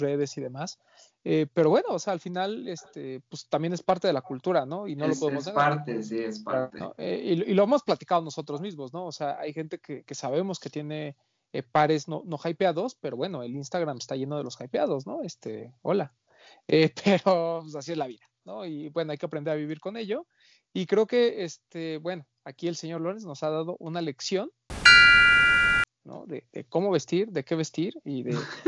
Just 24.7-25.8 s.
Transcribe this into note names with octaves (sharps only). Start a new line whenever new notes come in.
F6 F#6 G#6 B6 D7 F7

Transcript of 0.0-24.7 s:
redes y demás. Eh, pero bueno, o sea, al final, este, pues también es parte de la cultura, ¿no? Y no es, lo podemos es negar. parte, sí, es parte. ¿no? Eh, y, y, lo hemos platicado nosotros mismos, ¿no? O sea, hay gente que, que sabemos que tiene eh, pares no, no hypeados, pero bueno, el Instagram está lleno de los hypeados, ¿no? Este, hola. Eh, pero pues, así es la vida, ¿no? Y bueno, hay que aprender a vivir con ello. Y creo que, este, bueno, aquí el señor Lorenz nos ha dado una lección,